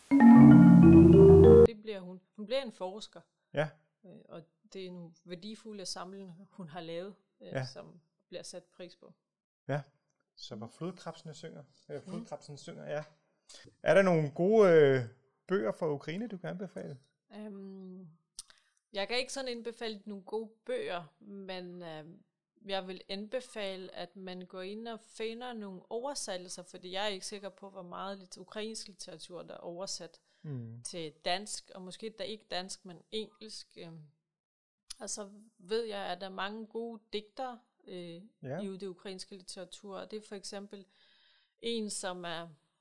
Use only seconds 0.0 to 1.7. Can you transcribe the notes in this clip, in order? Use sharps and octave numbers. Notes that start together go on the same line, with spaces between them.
C#4
A#3
C#4
C#3
D4
F3
F3
F2 E4
E4
E3 F4
E3 G4
F2
A3 A#4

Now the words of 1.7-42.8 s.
det bliver hun, hun bliver en forsker. Ja. Øh, og det er nogle værdifulde samlinger, hun har lavet, øh, ja. som bliver sat pris på. Ja, så hvor flodkrabsene synger. Øh, flodkrabsene mm. synger, ja. Er der nogle gode øh, bøger fra Ukraine, du kan anbefale? Um, jeg kan ikke sådan anbefale nogle gode bøger, men øh, jeg vil anbefale, at man går ind og finder nogle oversættelser, fordi jeg er ikke sikker på, hvor meget lidt ukrainsk litteratur, der er oversat mm. til dansk, og måske der ikke dansk, men engelsk. Øh. Og så ved jeg, at der er mange gode digter øh, ja. i det ukrainske litteratur, og det er for eksempel en, som er